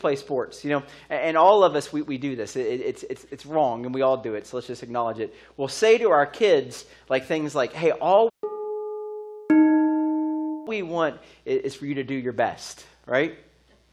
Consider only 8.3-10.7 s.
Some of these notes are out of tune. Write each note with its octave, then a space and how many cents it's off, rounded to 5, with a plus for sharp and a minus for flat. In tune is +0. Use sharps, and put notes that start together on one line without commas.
G#4 +35
D#4 +0